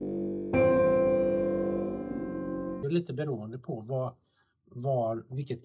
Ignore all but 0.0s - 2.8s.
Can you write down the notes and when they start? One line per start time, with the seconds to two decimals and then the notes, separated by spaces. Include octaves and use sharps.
0.01 G1
0.53 A1 C4 D7
2.10 F#1